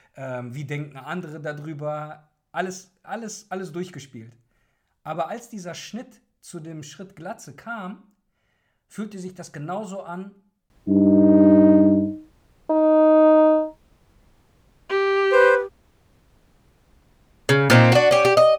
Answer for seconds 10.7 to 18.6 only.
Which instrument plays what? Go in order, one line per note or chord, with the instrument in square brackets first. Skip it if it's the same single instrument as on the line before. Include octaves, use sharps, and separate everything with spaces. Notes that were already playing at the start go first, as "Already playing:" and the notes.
[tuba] G2 [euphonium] D#4
[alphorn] D#4
[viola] G4
[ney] B4 [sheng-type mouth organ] C5
[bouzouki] C#3
A#2 C4 D#4
D4 F#4
C#4 G4
G4
D#5